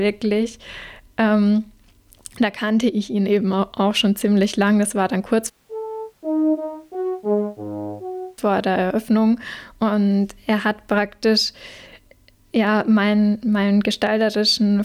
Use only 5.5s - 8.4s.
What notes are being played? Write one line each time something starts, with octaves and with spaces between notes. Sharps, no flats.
A4
D#4
D#4
F#4
G#3
G#2
F#4